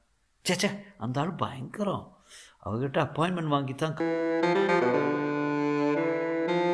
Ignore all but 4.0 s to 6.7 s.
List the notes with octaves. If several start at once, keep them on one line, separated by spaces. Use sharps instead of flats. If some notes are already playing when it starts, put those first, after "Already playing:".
Already playing: E3
F3
G3
F3
B2
D3
E3
F3